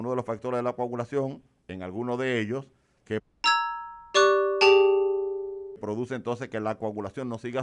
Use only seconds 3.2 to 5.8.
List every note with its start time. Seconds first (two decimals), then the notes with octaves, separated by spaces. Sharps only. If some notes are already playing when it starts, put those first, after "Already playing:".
3.44 A#5 E6 G#6
4.14 G4 D5 C#6 D6 F#6
4.61 G4 G#4 G5 A5